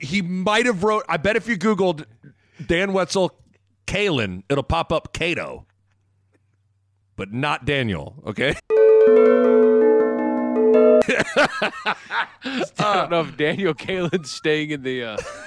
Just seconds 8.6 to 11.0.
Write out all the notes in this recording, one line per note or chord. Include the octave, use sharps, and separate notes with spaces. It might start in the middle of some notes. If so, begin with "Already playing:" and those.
A4
C#5
A4
C#5
B3
B4
B3 C#5
A4
A4
D#4
B3
D#4
B3
A4
B3 B4 D#5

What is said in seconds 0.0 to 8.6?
he might have wrote. I bet if you Googled Dan Wetzel Kaelin, it'll pop up Kato, but not Daniel. Okay.